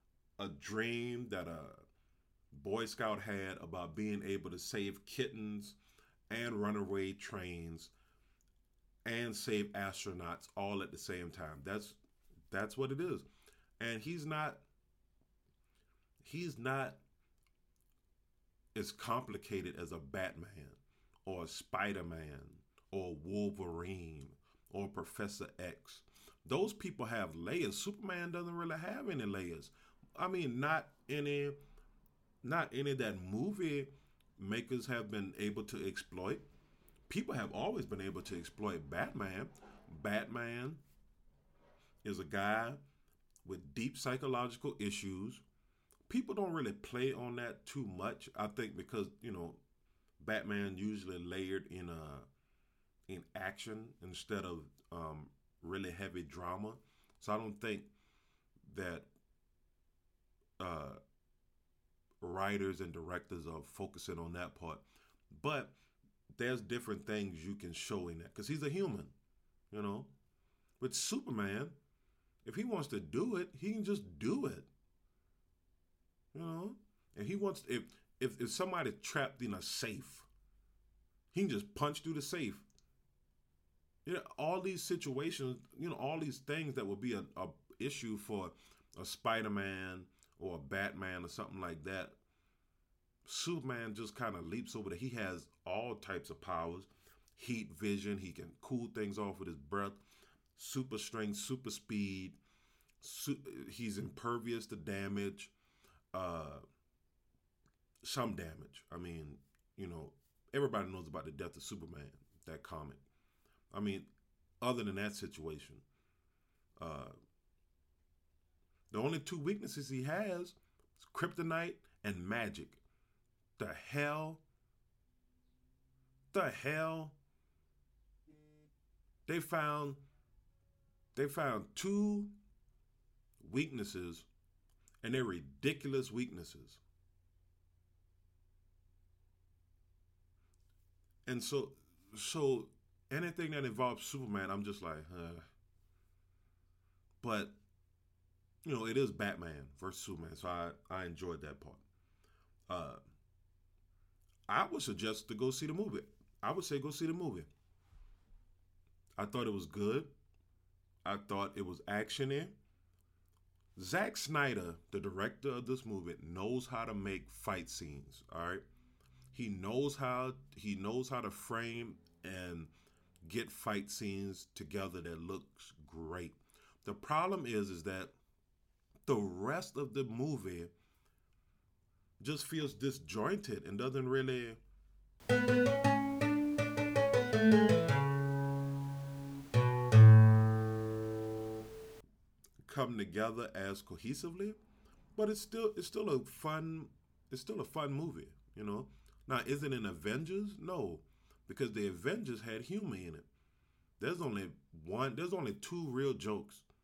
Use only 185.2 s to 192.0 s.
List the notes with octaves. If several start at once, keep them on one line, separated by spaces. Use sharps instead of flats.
B3
B3
C#4
C#4
D4
D4
D4
C#4
B3
A3
G#3
E3
C#3
B2
A2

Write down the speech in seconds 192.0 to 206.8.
come together as cohesively. But it's still it's still a fun it's still a fun movie, you know. Now, is it an Avengers? No, because the Avengers had humor in it. There's only one. There's only two real jokes.